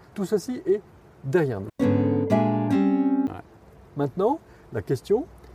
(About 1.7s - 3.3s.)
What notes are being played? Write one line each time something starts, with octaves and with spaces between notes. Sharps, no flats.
G#2 D3 B3 C#4
A#2 G#3 D4 F#4 E5 G#5
G3 C4 C#4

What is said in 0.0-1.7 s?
Tout ceci est derrière nous.